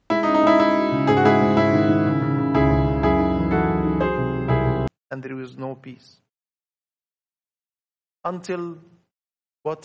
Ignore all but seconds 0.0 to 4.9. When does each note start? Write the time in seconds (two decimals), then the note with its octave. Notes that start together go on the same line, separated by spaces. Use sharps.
0.10 G#3 E4
0.23 D#4
0.27 C#4
0.34 D#4
0.43 G#3 E4
0.59 G#3 E4
0.76 F#4
0.92 C#3
1.07 G#2 G#4
1.17 F#4
1.24 G#3 E4 G#4
1.40 G#2
1.56 G#2 E4
1.73 D#3
1.89 D#3
2.06 C#3
2.22 C#3
2.38 C#3
2.54 C#2 E4 G#4
2.70 C#2
2.87 C#3
3.03 F#2 E4 G#4
3.19 D#4
3.36 E3
3.51 E3 F#4 A4
3.68 F#2
3.84 D#4
4.00 F#3 G#4 C5
4.17 C3
4.33 F#3
4.48 C2 E4 G#4
4.65 C3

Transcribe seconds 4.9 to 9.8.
And there was no peace. Until what